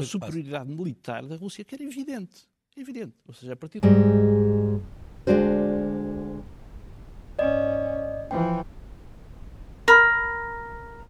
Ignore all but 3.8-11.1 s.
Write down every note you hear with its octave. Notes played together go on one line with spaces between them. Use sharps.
G#2 G3 G#3
D2 G#2 G#3 D4 F#4 C5
G#2 C#4 D5 D#5
E3 F3 G5
A#4 B5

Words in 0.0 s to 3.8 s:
superioridade militar da Rússia, que era evidente. Evidente. Ou seja, a partir